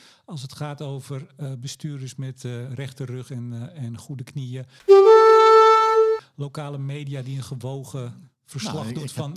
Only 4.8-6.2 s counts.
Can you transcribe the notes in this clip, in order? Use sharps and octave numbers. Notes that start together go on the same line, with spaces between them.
G4
A4